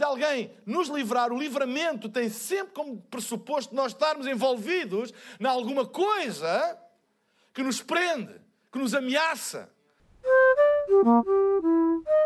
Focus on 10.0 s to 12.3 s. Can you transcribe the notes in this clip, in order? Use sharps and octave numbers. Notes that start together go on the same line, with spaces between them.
C5
D5
G4
A#3
G4
E4
D#5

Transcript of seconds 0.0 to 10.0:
de alguém nos livrar, o livramento tem sempre como pressuposto nós estarmos envolvidos em alguma coisa que nos prende, que nos ameaça,